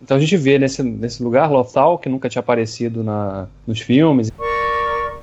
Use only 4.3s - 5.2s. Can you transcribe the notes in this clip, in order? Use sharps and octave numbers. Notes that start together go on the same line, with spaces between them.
A#4 D5 C#6